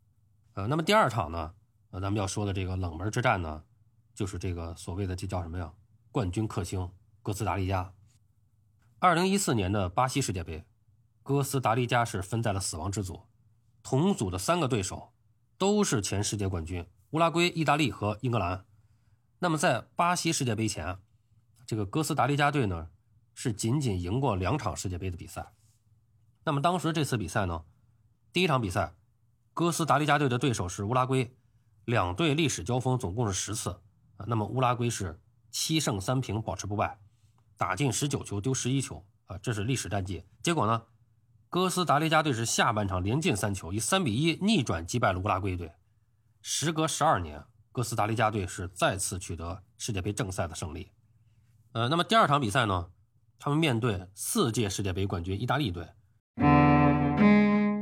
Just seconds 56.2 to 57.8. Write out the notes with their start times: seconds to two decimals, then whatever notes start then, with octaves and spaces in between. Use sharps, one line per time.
56.40 E2 D3
57.17 G#3